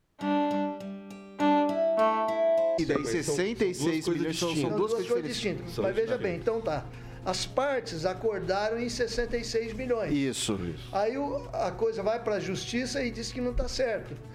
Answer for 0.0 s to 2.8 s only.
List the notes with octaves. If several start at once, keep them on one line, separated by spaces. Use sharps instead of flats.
G3 D4
G3
G3
G4
G3 D4
E4
A3 G4
E4
C5